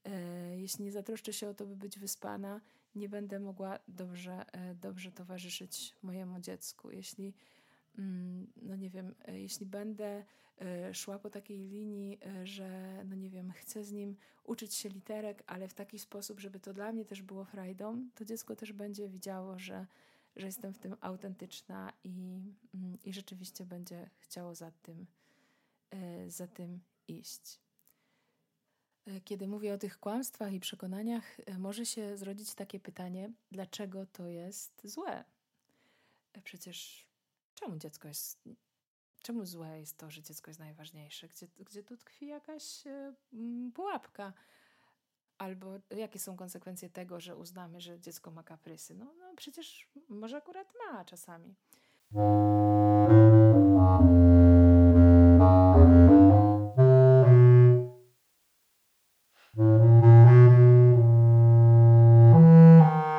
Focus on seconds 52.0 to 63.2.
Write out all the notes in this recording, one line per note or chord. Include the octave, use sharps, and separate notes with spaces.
G#2
A2
A2
G2
F#2
F2
F2
F#2
E2
F2
G2
G#2
C3
B2
A2
A#2
A#2
B2
B2
A#2
E3
D#3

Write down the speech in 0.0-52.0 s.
jeśli nie zatroszczę się o to, by być wyspana, nie będę mogła dobrze, dobrze towarzyszyć mojemu dziecku. Jeśli Mm, no nie wiem, e, jeśli będę e, szła po takiej linii, e, że no nie wiem, chcę z nim uczyć się literek, ale w taki sposób, żeby to dla mnie też było frajdą, to dziecko też będzie widziało, że, że jestem w tym autentyczna i, mm, i rzeczywiście będzie chciało za tym, za tym iść. Kiedy mówię o tych kłamstwach i przekonaniach, może się zrodzić takie pytanie, dlaczego to jest złe? Przecież czemu dziecko jest. Czemu złe jest to, że dziecko jest najważniejsze? Gdzie, gdzie tu tkwi jakaś y, pułapka? Albo jakie są konsekwencje tego, że uznamy, że dziecko ma kaprysy? No, no przecież może akurat ma czasami.